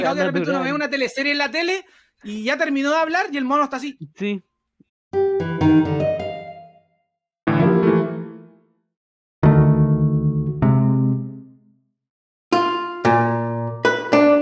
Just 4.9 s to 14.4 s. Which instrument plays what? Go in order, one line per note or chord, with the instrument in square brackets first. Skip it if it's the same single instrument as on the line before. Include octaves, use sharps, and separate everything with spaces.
[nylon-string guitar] G4
E3
D#3
D3
D#5
F5
[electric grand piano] A2 D3 E3
[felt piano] F3 A#3 G4 [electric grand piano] E4
[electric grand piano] E3 A3
[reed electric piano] D2 D3 F#4 [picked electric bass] D#3 A3
[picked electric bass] C3 [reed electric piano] G#3
[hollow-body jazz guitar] F4
A#2
B4
D4